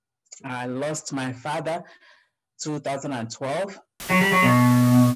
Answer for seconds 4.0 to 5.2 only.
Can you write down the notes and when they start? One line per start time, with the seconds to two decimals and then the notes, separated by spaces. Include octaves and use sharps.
4.10 F#3
4.21 G3
4.32 F#3
4.42 B2